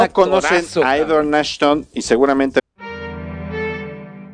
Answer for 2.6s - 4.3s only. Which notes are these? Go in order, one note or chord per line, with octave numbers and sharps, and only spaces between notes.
E2 D3 G3 A#4
A4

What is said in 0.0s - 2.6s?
actorazo, conocen a. Edward Nashton y seguramente